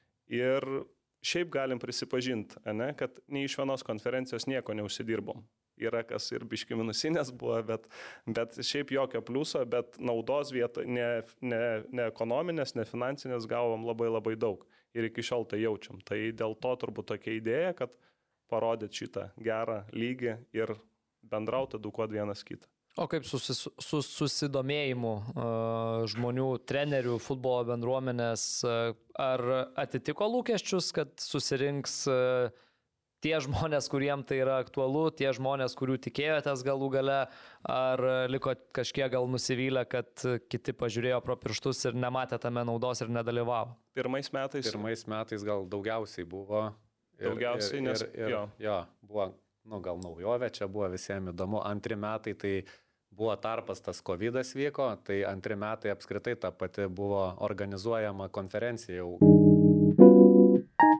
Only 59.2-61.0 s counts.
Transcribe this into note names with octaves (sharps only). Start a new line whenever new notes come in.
G2 D#3 G3 D4 D#4 G#4
G3 B3 C#4 F4 F#4 B4
D#4 G#5 A#5